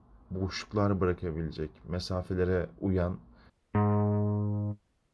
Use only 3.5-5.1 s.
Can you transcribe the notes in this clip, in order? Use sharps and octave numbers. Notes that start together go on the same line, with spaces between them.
G#2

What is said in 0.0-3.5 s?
boşluklar bırakabilecek, mesafelere uyan,